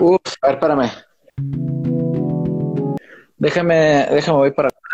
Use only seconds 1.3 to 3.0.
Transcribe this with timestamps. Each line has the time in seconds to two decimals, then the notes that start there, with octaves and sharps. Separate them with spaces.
1.38 C#3
1.53 E3 B3 E4
1.68 C#3
1.84 E3 B3 E4
1.99 E3
2.14 G#3 D4 F#4
2.30 E3
2.45 G#3 D4 F#4
2.60 D3
2.76 A3 C#4 G#4